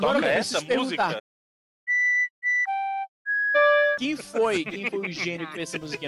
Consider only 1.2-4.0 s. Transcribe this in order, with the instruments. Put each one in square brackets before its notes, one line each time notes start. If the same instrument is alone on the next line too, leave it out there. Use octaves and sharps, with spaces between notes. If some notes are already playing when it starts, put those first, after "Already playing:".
[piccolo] B6
B6
G5
G#6
[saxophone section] D5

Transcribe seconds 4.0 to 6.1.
quem foi, quem foi o gênio que fez essa musiquinha?